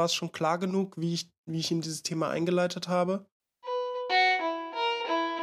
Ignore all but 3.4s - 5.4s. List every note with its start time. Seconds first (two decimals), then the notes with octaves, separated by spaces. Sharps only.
3.64 B4
4.09 F#4
4.41 E4
4.74 A#4
5.07 E4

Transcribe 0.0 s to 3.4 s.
War es schon klar genug, wie ich, wie ich in dieses Thema eingeleitet habe?